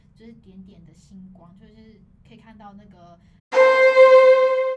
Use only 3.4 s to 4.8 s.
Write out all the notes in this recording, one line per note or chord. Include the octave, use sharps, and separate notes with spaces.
C5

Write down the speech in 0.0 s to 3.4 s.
就是点点的星光，就是可以看到那个